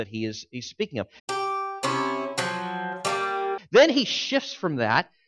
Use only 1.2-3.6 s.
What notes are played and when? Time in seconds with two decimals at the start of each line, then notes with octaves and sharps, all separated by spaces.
1.29 G4
1.83 C3 C#4 E4
2.38 F3 F#3
3.05 G3 A3 A#3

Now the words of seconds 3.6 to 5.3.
Then he shifts from that